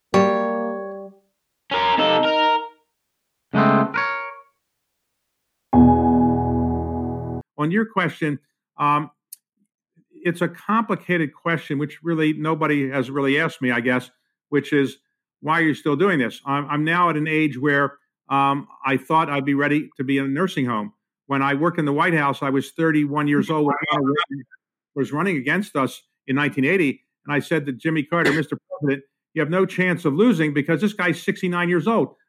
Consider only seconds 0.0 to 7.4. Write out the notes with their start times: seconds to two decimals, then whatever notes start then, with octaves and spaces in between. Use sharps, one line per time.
0.14 G3 A#3 C#5
1.72 C#4 A#4
1.98 C3 D#4 A4
2.25 A#4
3.54 C#3 G#3 A3 B3 C4
3.94 A#4 B4 C#5
5.73 E2 B2 G#5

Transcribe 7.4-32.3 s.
On your question, um, it's a complicated question, which really nobody has really asked me, I guess, which is why are you still doing this? I'm, I'm now at an age where um, I thought I'd be ready to be in a nursing home when I worked in the White House, I was 31 years old when was running against us in 1980. And I said to Jimmy Carter, Mr. President, you have no chance of losing because this guy's 69 years old.